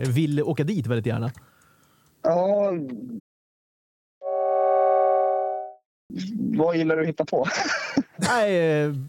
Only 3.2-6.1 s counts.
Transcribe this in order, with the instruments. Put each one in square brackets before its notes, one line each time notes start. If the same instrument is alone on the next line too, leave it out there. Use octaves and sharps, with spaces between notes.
[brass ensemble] G4 C#5 D#5 F#5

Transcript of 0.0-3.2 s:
vill åka dit väldigt gärna? Ja,